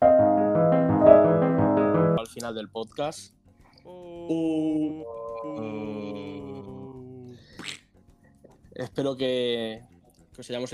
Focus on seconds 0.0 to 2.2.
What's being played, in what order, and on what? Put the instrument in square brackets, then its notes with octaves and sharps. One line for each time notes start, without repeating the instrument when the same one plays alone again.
[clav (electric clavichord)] C4 [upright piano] D#5 F5
[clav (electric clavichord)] G#2
G#3
E3
C4
G#2
[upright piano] D#5
[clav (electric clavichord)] G#3 [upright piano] D5 E5
[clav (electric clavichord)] E3
C4
G#2
G#3
E3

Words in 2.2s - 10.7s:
al final del podcast. Oh. Espero que, que os hayamos